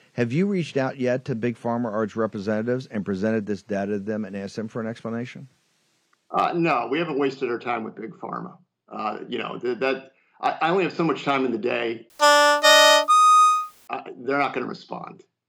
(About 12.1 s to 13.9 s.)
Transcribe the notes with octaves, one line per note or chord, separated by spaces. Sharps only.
D4
D4 D#5
D#6